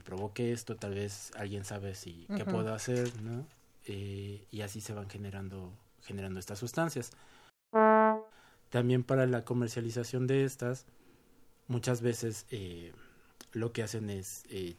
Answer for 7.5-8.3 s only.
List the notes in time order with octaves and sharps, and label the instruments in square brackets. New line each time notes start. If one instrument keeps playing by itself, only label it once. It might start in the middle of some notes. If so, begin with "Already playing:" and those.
[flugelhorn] A3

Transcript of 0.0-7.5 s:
provoque esto, tal vez alguien sabe si qué puedo hacer, ¿no? Eh, y así se van generando generando estas sustancias.